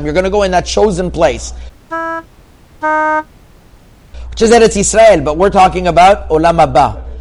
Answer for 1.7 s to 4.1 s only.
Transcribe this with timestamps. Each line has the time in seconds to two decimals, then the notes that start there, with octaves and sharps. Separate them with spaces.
1.91 E4
2.82 D#4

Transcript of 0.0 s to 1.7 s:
You're going to go in that chosen place,